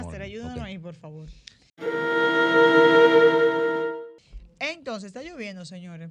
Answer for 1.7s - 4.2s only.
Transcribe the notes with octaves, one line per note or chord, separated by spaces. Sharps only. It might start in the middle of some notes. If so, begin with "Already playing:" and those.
E4 A#4